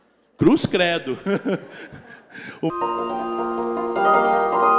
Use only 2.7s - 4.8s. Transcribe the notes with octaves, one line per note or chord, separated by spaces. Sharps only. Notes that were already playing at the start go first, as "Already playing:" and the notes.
Already playing: F4 C5 D#5
A#3 A#5
A#3 F5
G5
F4
A#3
A#3
F4
G3 F5
D#5
A#3 F5
G5
A#3
A#3 C6
D#6